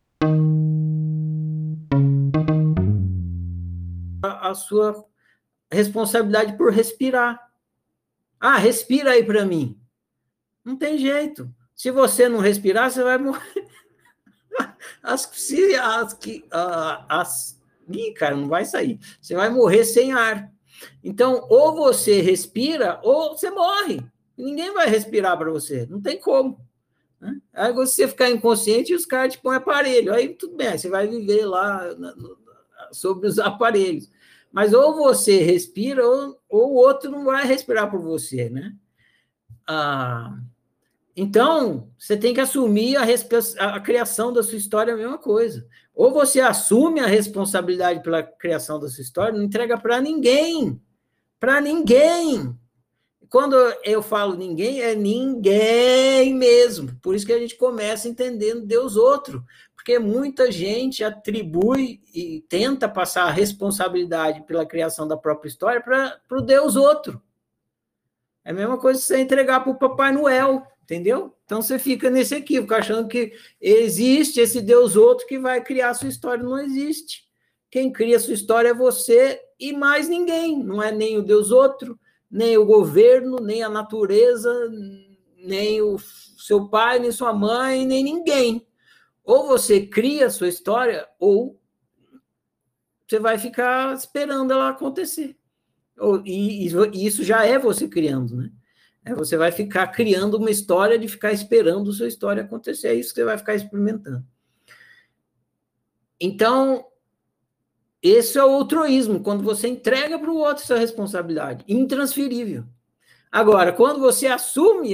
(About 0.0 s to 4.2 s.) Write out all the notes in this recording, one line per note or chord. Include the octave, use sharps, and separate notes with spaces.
D#3
C#3
D#3
D#3
F#2
G#2
F#2
F2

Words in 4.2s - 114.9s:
a, a sua responsabilidade por respirar. Ah, respira aí para mim. Não tem jeito. Se você não respirar, você vai morrer. As, as, as, Ih, cara, não vai sair. Você vai morrer sem ar. Então, ou você respira, ou você morre. Ninguém vai respirar para você. Não tem como. Né? Aí você ficar inconsciente e os caras te põem aparelho. Aí tudo bem, você vai viver lá na, no, sobre os aparelhos. Mas ou você respira, ou, o outro não vai respirar por você, né? Ah, então, você tem que assumir a, a, criação da sua história, é a mesma coisa. Ou você assume a responsabilidade pela criação da sua história, não entrega para ninguém. Para ninguém. Quando eu falo ninguém, é ninguém mesmo. Por isso que a gente começa entendendo Deus outro. Porque muita gente atribui e tenta passar a responsabilidade pela criação da própria história para o Deus outro. É a mesma coisa que você entregar para o Papai Noel entendeu? Então você fica nesse equívoco, achando que existe esse Deus outro que vai criar a sua história. Não existe. Quem cria a sua história é você e mais ninguém. Não é nem o Deus outro, nem o governo, nem a natureza, nem o seu pai, nem sua mãe, nem ninguém. Ou você cria a sua história, ou você vai ficar esperando ela acontecer. E isso já é você criando, né? É, você vai ficar criando uma história de ficar esperando sua história acontecer. É isso que você vai ficar experimentando. Então, esse é o altruísmo, quando você entrega para o outro essa responsabilidade, intransferível. Agora, quando você assume